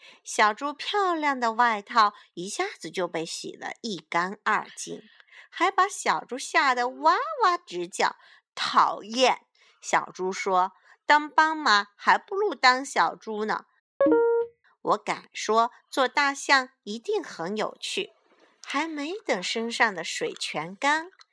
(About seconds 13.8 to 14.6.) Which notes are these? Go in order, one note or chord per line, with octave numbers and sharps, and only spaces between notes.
C#5
D#4
A#4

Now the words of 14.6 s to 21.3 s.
我敢说，做大象一定很有趣。还没等身上的水全干，